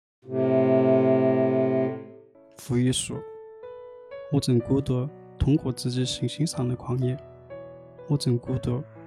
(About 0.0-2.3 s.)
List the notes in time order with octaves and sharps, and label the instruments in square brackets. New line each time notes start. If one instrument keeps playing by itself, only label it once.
[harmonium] A2 C3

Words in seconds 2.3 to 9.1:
赋予树。我正孤独，通过自己信心上的旷野。我正孤独，